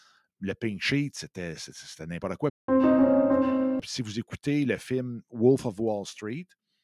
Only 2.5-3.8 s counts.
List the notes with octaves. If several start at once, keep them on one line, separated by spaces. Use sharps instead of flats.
C4
D#4
C#4
C4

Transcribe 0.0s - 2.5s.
Le pink sheet, c'était n'importe quoi.